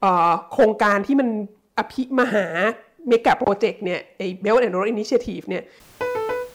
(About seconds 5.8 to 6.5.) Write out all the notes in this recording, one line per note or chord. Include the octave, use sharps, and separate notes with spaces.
B4
A4
B4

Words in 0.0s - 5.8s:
โครงการที่มันอภิมหา เมกะโปรเจกต์เนี่ยไอ้ Belt and Road Initiative เนี่ย